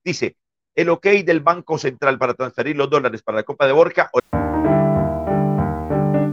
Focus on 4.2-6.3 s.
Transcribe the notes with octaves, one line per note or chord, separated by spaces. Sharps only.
D#2 D4
D#4
D3 G3 E4
D#2
D3 G3
D#2
D3 G3
D4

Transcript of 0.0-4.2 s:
Dice, el ok del Banco Central para transferir los dólares para la Copa de Borja o